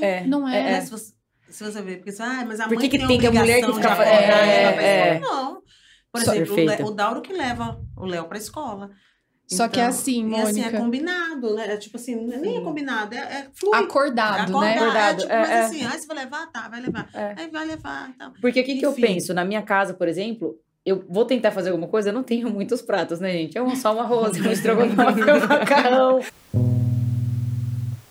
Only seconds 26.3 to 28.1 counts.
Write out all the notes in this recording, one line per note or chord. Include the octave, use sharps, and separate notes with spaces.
G#2 B2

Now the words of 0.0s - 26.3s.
É. Não é. é. Se, você, se você ver, porque ah, mas a Por mãe que, tem, tem a mulher que fica... É, é, Não. Por Só exemplo, perfeita. o Dauro que leva o Léo para a escola. Só então, que é então, assim, Mônica. Assim, é combinado, né? É tipo assim, nem é combinado, é, é flui. Acordado, acordado, né? Acordado. É, tipo, mas assim, ah, você vai levar? Tá, vai levar. Aí vai levar. Então. Porque o que, que eu penso? Na minha casa, por exemplo, eu vou tentar fazer alguma coisa, eu não tenho muitos pratos, né, gente? É um, só um arroz, um estrogonofe, um macarrão.